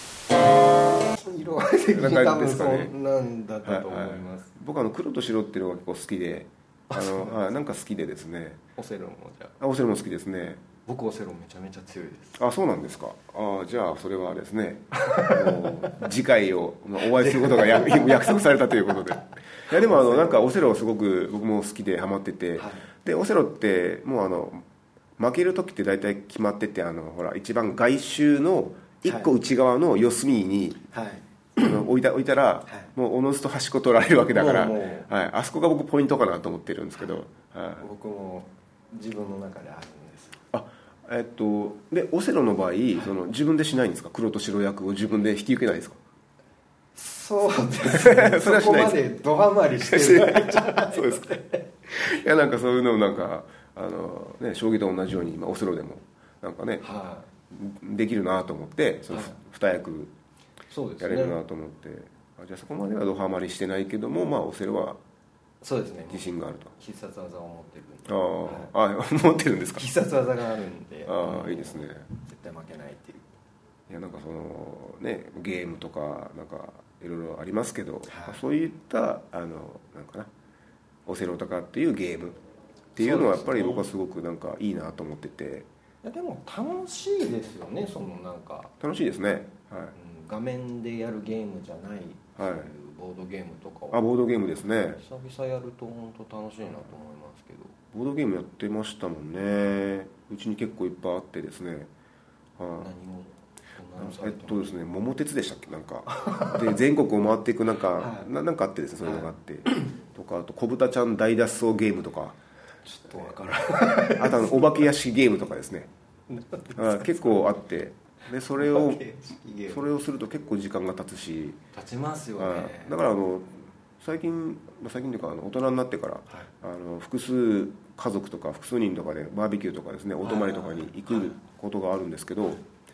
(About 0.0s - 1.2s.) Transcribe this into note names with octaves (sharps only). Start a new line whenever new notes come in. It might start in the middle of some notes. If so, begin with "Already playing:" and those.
E2 D3 F3 A3
A3